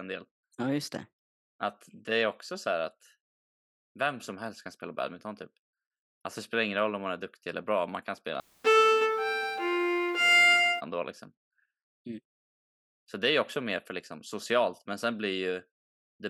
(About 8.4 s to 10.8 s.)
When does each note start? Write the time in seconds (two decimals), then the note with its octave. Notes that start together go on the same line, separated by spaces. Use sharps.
8.65 A4
9.19 G5
9.60 F4
10.17 F5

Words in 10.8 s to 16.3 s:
ändå liksom. Mm. Så det är också mer för liksom socialt, men sen blir ju det